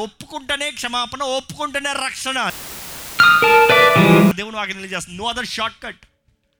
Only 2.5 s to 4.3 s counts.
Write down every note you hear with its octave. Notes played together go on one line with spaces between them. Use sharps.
D#6 F6
A#4 A5
B4 D5 E5 D6
E3 F3 G3 G#3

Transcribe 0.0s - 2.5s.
ఒప్పుకుంటేనే క్షమాపణ ఒప్పుకుంటేనే రక్షణ.